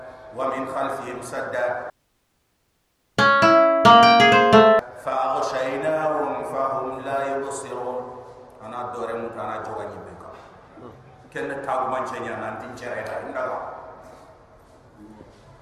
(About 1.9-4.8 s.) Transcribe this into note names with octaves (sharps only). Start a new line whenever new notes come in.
C#4
E4
A#3
G5
G#4
C5
A3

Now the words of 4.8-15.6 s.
فأغشيناهم فهم لا يبصرون. أنا دوري متانا جواني بكا كن تابو مانشانيا نانتين شرعنا إنغا